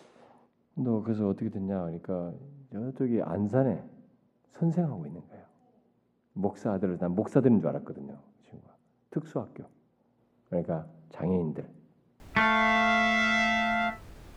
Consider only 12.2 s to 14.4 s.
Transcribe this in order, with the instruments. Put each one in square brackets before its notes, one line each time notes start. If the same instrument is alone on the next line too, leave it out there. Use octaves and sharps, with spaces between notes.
[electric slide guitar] A3 [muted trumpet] E5 [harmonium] F5